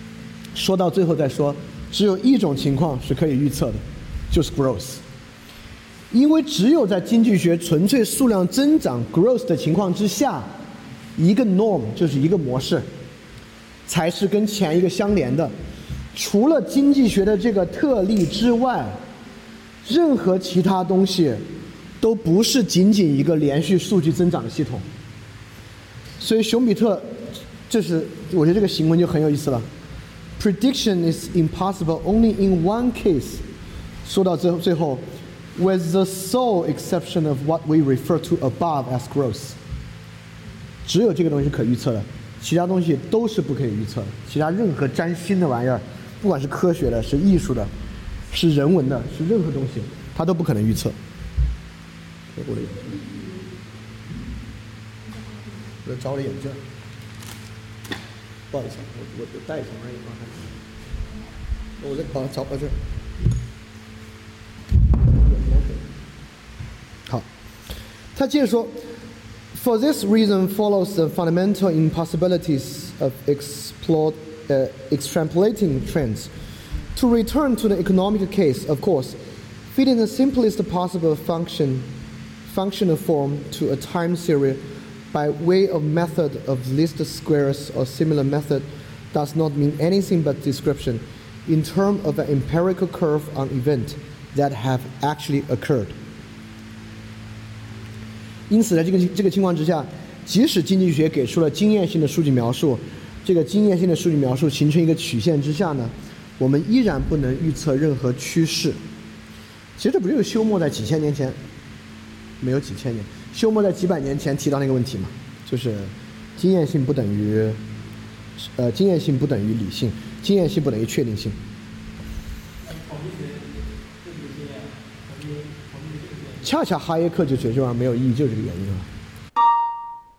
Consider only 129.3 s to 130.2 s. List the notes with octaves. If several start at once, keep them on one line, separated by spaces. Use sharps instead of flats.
A#5 D6